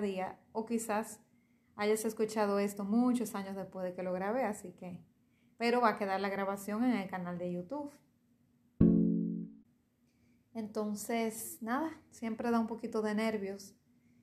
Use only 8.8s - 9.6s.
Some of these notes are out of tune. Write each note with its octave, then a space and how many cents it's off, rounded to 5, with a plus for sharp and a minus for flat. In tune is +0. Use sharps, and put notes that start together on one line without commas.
F3 +0 A3 +0 C#4 +0